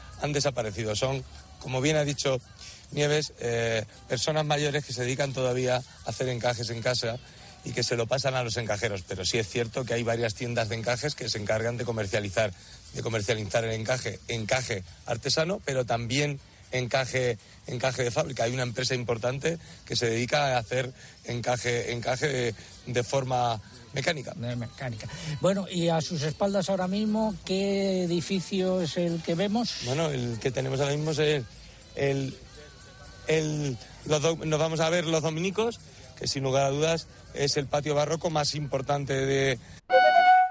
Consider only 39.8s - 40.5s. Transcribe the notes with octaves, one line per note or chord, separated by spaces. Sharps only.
C5 F#5
D#5
F5
F#5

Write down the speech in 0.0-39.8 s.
han desaparecido. Son, como bien ha dicho Nieves, eh, personas mayores que se dedican todavía a hacer encajes en casa y que se lo pasan a los encajeros. Pero sí es cierto que hay varias tiendas de encajes que se encargan de comercializar, de comercializar el encaje, encaje artesano, pero también encaje, encaje de fábrica. Hay una empresa importante que se dedica a hacer encaje, encaje de, de forma mecánica. De mecánica. Bueno, y a sus espaldas ahora mismo, ¿qué edificio es el que vemos? Bueno, el que tenemos ahora mismo es el, el, el- los do- nos vamos a ver los dominicos, que sin lugar a dudas es el patio barroco más importante de,